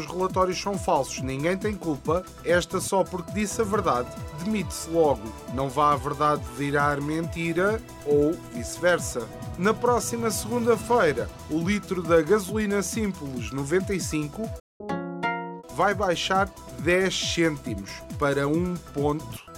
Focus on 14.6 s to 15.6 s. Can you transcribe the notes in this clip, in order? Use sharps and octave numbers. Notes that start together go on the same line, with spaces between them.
G#3
F3 C#4
A#4 F5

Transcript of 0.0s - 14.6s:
relatórios são falsos, ninguém tem culpa, esta só porque disse a verdade, demite-se logo. Não vá a verdade virar mentira ou vice-versa. Na próxima segunda-feira, o litro da gasolina Simples 95